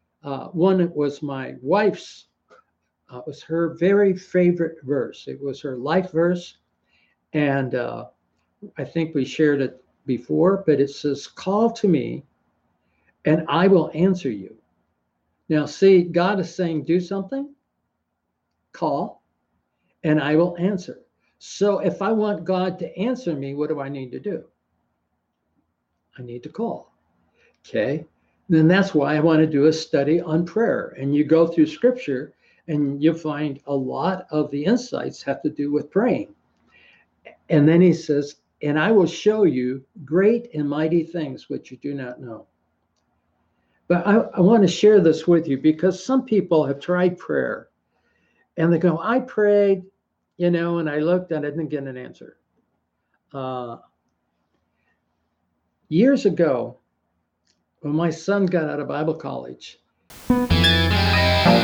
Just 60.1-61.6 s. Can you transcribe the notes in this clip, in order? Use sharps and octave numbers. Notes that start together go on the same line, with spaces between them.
B3
F2 E3
G#6 A6
G3 G#3
G3 E4 D#5
A#2 F3 G3 A#3 D4